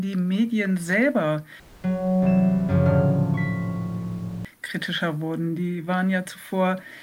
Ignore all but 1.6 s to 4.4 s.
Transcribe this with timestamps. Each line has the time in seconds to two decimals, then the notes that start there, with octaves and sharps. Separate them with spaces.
1.84 F#3
2.22 C2 E3 E7
2.69 F#2 C#3 F3
2.86 D#1 A2 D3 F6
3.34 C#6 B6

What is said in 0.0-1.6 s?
die Medien selber